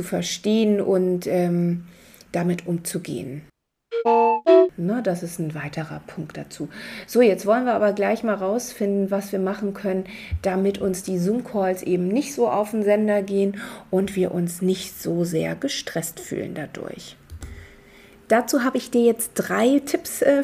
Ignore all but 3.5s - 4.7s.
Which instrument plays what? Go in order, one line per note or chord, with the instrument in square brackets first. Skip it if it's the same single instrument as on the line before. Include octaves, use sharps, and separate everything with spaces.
[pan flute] A#4
[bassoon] A#3 [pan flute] A5
[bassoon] E4 [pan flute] F#4